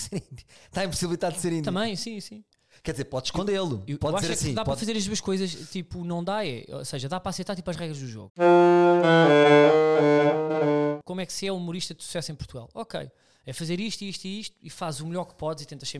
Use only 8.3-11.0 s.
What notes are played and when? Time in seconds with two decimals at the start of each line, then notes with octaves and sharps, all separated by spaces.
8.39 F3
9.02 E3
9.23 D3
9.44 D3
9.65 D#3
9.96 D3
10.19 D3
10.28 D#3
10.49 D#3
10.60 D3